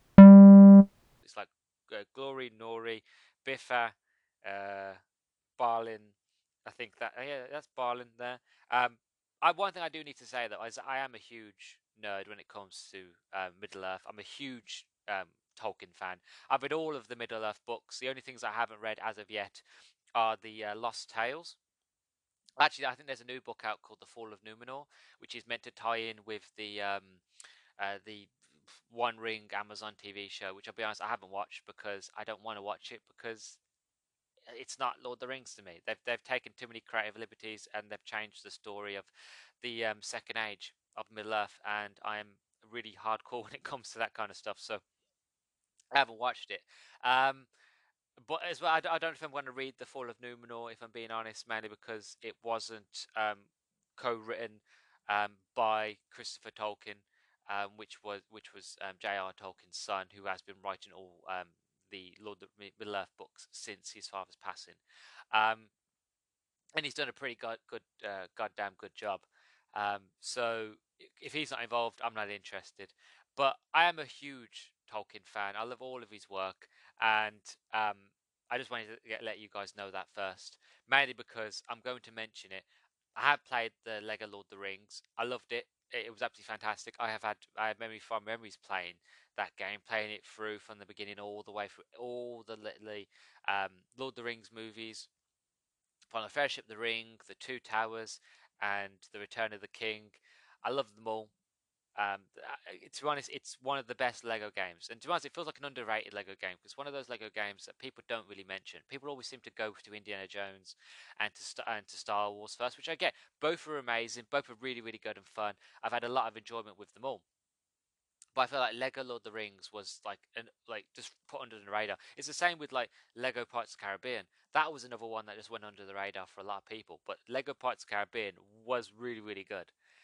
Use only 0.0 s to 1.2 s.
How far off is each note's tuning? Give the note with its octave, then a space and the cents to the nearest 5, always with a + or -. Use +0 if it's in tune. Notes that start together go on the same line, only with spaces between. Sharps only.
G3 +15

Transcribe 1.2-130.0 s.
It's like uh, Glory, Nori, Bifur, uh, Balin. I think that yeah, that's Balin there. Um, I, one thing I do need to say though is I am a huge nerd when it comes to uh, Middle Earth. I'm a huge um, Tolkien fan. I've read all of the Middle Earth books. The only things I haven't read as of yet are the uh, Lost Tales. Actually, I think there's a new book out called The Fall of Numenor, which is meant to tie in with the um, uh, the One Ring Amazon TV show. Which I'll be honest, I haven't watched because I don't want to watch it because it's not Lord of the Rings to me. They've they've taken too many creative liberties and they've changed the story of the um, Second Age of Middle Earth, and I am really hardcore when it comes to that kind of stuff. So I haven't watched it. Um, but as well, I, I don't know if I'm going to read the Fall of Numenor. If I'm being honest, mainly because it wasn't um, co-written um, by Christopher Tolkien, um, which was which was um, J.R. Tolkien's son, who has been writing all um, the Lord of the Middle Earth books since his father's passing, um, and he's done a pretty good, good uh, goddamn good job. Um, so if he's not involved, I'm not interested. But I am a huge Tolkien fan. I love all of his work, and um, I just wanted to get, let you guys know that first, mainly because I'm going to mention it. I have played the Lego Lord of the Rings. I loved it. It, was absolutely fantastic. I have had I have memory fond memories playing that game, playing it through from the beginning all the way through all the the um, Lord of the Rings movies, the Fellowship of the Ring, the Two Towers, and the Return of the King. I love them all. Um, to be honest, it's one of the best Lego games, and to be honest, it feels like an underrated Lego game because one of those Lego games that people don't really mention. People always seem to go to Indiana Jones and to and to Star Wars first, which I get. Both are amazing, both are really really good and fun. I've had a lot of enjoyment with them all. But I feel like Lego Lord of the Rings was like an like just put under the radar. It's the same with like Lego Pirates of the Caribbean. That was another one that just went under the radar for a lot of people. But Lego Pirates of the Caribbean was really really good